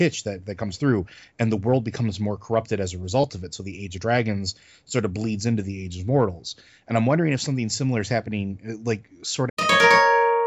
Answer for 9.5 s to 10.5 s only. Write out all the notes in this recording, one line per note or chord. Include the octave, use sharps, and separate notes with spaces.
D#5
C#5
A#4
C#5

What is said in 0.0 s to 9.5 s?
hitch that, that comes through and the world becomes more corrupted as a result of it. So the age of dragons sort of bleeds into the age of mortals. And i'm wondering if something similar is happening uh, like sort